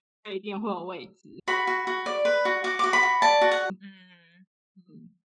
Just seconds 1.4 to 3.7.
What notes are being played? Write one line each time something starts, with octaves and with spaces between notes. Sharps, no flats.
F#4 B5
F#4
F#4
D5
B4
F#4
F#4 D6
F#4 D6
B5
F#4
D5 A5
F#4
F#5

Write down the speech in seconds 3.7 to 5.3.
嗯嗯，